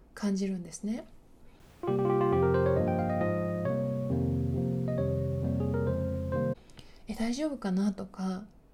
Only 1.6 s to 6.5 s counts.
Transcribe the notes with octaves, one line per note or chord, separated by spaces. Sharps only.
F4
C3 G3 A#3 G4
G4
F4
G4
F4
F2 C3 F3 G4
A#4
C5
C#5
G2 F3 A#3 D#5
G5
F5
D#5
G#2 F3 G#3 D#5
C3 G3 A#3 C#5
F2 C3 D#3 A#3
C3 F3 A#3
D#5
F2 C3 D#3 G3 C#5
F2 C3 G3 A#3
G#4
A#4
F2 C#3 G#3 C5
C3 D#3 G3 A#3 C5